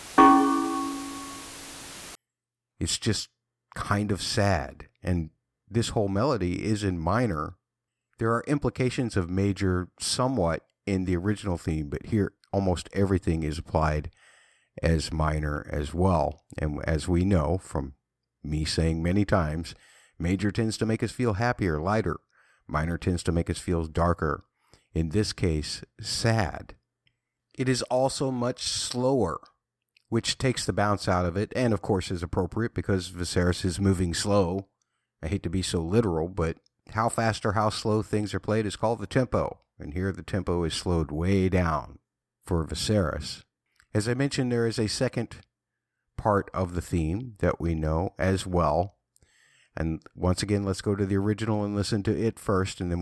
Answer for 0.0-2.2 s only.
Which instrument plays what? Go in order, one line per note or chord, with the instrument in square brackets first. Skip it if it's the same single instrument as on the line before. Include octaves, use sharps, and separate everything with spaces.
[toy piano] C#4 E4 G#4 C#6